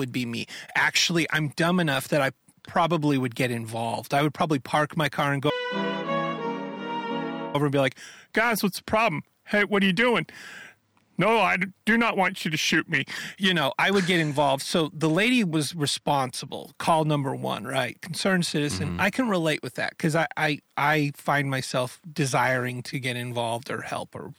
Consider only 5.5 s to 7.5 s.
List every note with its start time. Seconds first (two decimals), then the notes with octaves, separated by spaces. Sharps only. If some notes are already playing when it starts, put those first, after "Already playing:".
Already playing: B4
5.72 E3 G3 C#4
6.07 E3 A#3 C#4 C#5
6.41 E3 G3 A#3 C#4 A#4
6.75 D#3 G3 B3 A#4
7.08 E3 A#3 C#4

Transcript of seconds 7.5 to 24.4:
over and be like, "Guys, what's the problem? Hey, what are you doing?" No, I do not want you to shoot me. You know, I would get involved. So the lady was responsible. Call number one, right? Concerned citizen. Mm-hmm. I can relate with that because I, I, I find myself desiring to get involved or help or